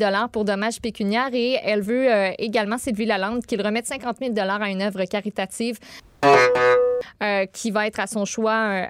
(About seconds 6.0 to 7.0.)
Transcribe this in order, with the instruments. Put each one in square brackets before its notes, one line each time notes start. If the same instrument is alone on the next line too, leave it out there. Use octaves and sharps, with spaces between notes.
[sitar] C#3
B2
B2